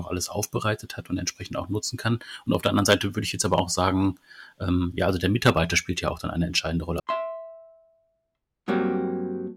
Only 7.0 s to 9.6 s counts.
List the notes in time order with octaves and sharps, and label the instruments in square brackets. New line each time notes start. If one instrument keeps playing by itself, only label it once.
[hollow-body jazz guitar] E5 C6
G2 F#3 G3 A#3 C4